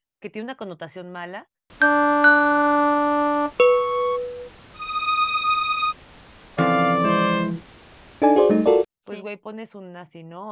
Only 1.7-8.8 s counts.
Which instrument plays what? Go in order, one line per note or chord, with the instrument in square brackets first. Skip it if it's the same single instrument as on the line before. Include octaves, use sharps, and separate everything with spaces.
[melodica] D4 [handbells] G6
[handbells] F#6
[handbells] B4 [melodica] C#6
[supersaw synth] D#6
[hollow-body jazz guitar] C#3 E3 F3 [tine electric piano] C4 A4 [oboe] D5 [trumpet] F5
[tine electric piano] G#3 E4 [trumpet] C5
[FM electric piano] D4 D#4 A4 D5 G#5
F#4 G#4 C5 D5
G3 A3 D#4
F4 F#4 A4 A#4 D5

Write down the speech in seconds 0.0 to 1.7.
que tiene una connotación mala,